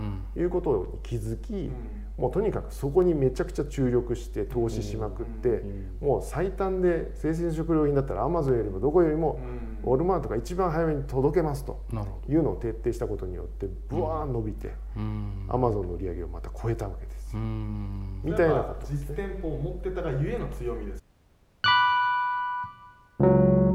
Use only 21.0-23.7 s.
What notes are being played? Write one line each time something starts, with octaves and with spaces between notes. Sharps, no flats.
B5 D6 F#6
C#2 F#3